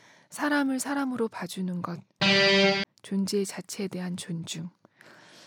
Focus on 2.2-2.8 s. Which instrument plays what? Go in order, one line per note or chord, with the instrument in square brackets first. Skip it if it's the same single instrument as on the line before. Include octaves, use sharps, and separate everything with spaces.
[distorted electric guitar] G3